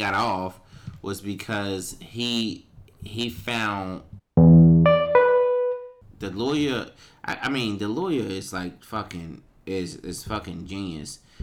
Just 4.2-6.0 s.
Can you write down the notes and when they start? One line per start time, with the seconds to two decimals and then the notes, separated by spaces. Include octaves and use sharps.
4.37 E2
4.86 D5
5.15 B4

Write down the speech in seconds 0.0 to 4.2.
got off was because he he found